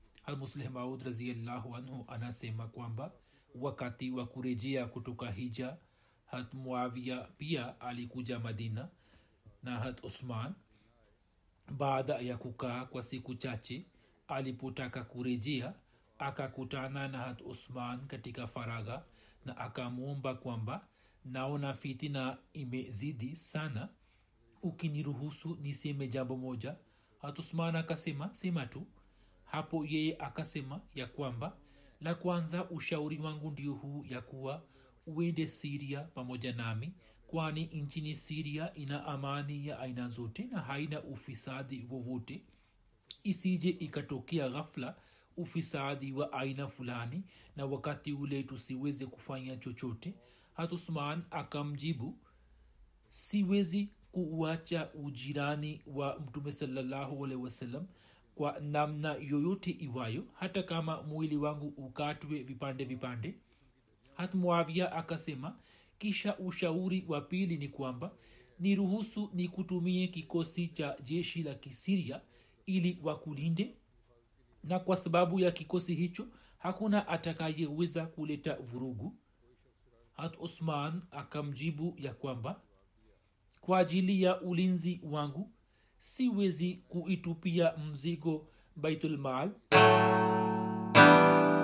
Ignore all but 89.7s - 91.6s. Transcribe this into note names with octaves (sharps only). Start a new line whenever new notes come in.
A2 F#3 A3
E3 G3 B3 D4 G4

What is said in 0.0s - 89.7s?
Almuslih maud raziallahu anhu anasema kwamba wakati wa kurejea kutoka hija hat muavia pia alikuja madina na hat usman. Baada ya kukaa kwa siku chache alipotaka kurejea akakutana na hat usman katika faragha na akamwomba kwamba naona fitina imezidi sana. Ukiniruhusu niseme jambo moja. Hatusman akasema sema tu. Hapo yeye akasema ya kwamba la kwanza ushauri wangu ndio huu ya kuwa uende siria pamoja nami kwani nchini siria ina amani ya aina zote na haina ufisadi wowote. Isije ikatokea ghafla ufisadi wa aina fulani na wakati ule tusiweze kufanya chochote hatusman akamjibu siwezi kuuacha ujirani wa mtume salallahu alehi wasallam kwa namna yoyote iwayo hata kama mwili wangu ukatwe vipande vipande. Hatmuavia akasema kisha ushauri wa pili ni kwamba niruhusu nikutumie kikosi cha jeshi la kisiria ili wakulinde na kwa sababu ya kikosi hicho hakuna atakayeweza kuleta vurugu hat usman akamjibu ya kwamba kwa ajili ya ulinzi wangu siwezi kuitupia mzigo baitulmal